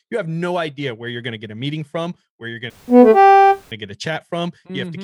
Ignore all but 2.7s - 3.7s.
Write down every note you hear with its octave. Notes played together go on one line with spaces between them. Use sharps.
B3
A3
G4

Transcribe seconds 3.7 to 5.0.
to get a chat from. You have to Mhm.